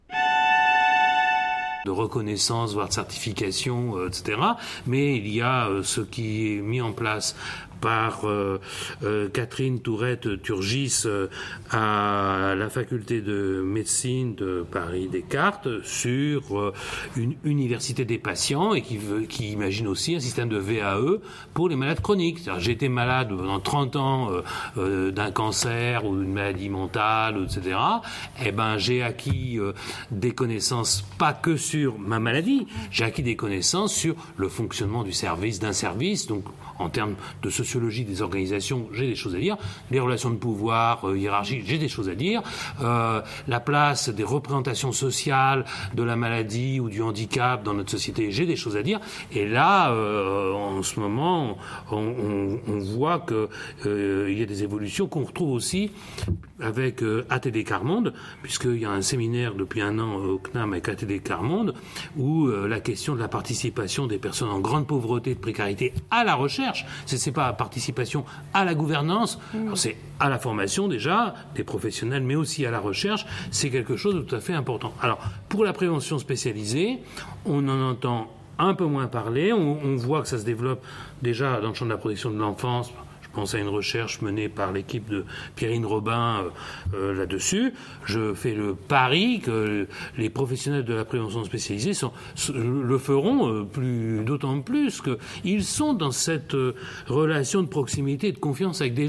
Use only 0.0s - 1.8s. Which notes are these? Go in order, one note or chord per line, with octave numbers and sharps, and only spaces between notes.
F#5 A5